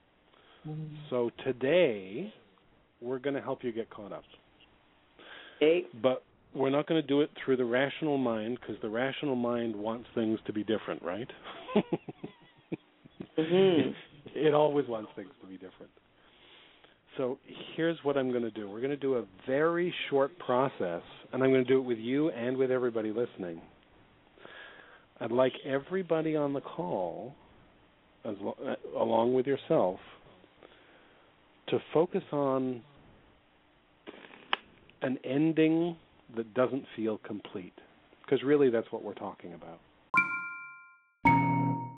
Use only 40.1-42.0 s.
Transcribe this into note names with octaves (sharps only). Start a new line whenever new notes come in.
C6 F6 D7
B2 E3 C#4 A#5 C#7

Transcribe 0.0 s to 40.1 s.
So today, we're going to help you get caught up. Okay. But we're not going to do it through the rational mind because the rational mind wants things to be different, right? mm-hmm. it always wants things to be different. So here's what I'm going to do. We're going to do a very short process, and I'm going to do it with you and with everybody listening. I'd like everybody on the call, as lo- uh, along with yourself, to focus on an ending that doesn't feel complete. Because really, that's what we're talking about.